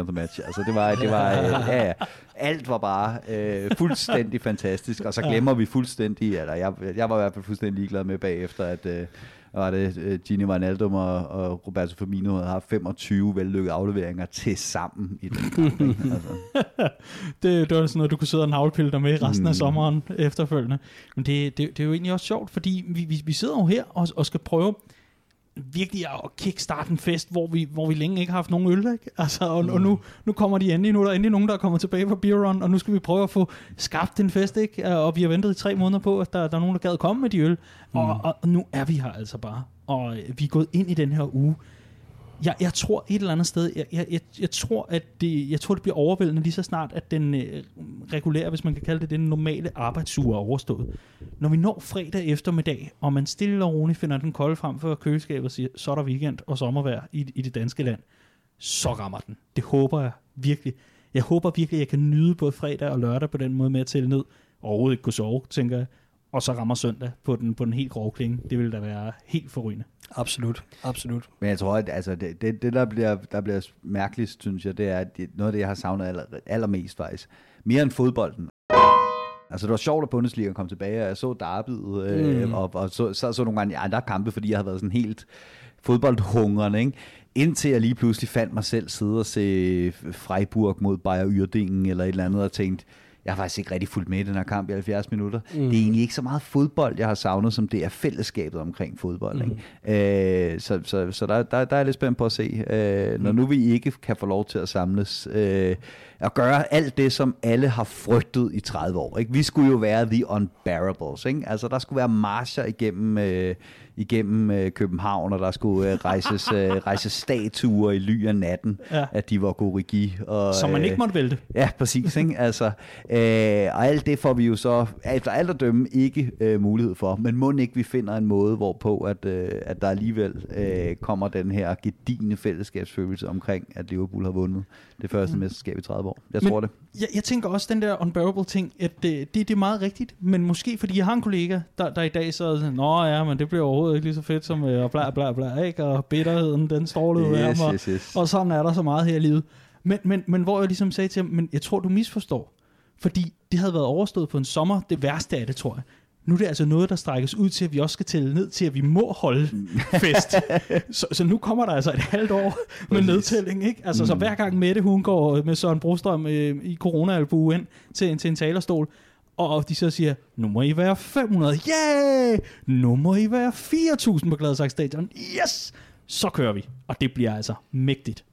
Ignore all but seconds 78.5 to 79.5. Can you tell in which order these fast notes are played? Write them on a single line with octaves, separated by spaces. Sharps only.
D#5 B4 C6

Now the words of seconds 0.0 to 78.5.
of the match. Altså, det var, det var, øh, ja, ja, alt var bare øh, fuldstændig fantastisk, og så glemmer vi fuldstændig fuldstændig, eller jeg, jeg var i hvert fald fuldstændig ligeglad med bagefter, at, øh, var det, øh, Gini Wijnaldum og, og Roberto Firmino havde haft 25 vellykkede afleveringer til sammen i den kamp. altså. det, det var sådan noget, du kunne sidde og navlepille dig med resten mm. af Mm. sommeren efterfølgende. Men det, det, det er jo egentlig også sjovt, fordi vi, vi, vi sidder jo her og, og skal prøve virkelig at kickstarte en fest, hvor vi, hvor vi længe ikke har haft nogen øl, ikke? Altså, og, mm. og nu, nu kommer de endelig, nu er der endelig nogen, der er kommet tilbage fra Beer Run, og nu skal vi prøve at få skabt en fest, ikke? Og vi har ventet i tre måneder på, at der, der er nogen, der gad komme med de øl, mm. og, og, og nu er vi her altså bare, og øh, vi er gået ind i den her uge, jeg, jeg tror et eller andet sted, jeg, jeg, jeg, jeg, tror, at det, jeg tror, det bliver overvældende lige så snart, at den øh, regulære, hvis man kan kalde det, den normale arbejdsuge er overstået. Når vi når fredag eftermiddag, og man stille og roligt finder den kolde frem for køleskabet og siger, så er der weekend og sommervejr i, i det danske land, så rammer den. Det håber jeg virkelig. Jeg håber virkelig, at jeg kan nyde både fredag og lørdag på den måde med at tælle ned, og overhovedet ikke kunne sove, tænker jeg, og så rammer søndag på den, på den helt grove klinge. Det vil da være helt forrygende. Absolut, absolut. Men jeg tror, at altså, det, det, det der, bliver, der bliver mærkeligt, synes jeg, det er at det, noget af det, jeg har savnet aller, allermest faktisk. Mere end fodbolden.